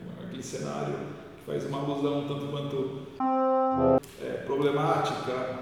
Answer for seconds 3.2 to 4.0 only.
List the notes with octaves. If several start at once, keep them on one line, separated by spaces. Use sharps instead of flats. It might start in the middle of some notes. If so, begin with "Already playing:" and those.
Already playing: C4
E2 C3 F3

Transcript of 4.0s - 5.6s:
é, problemática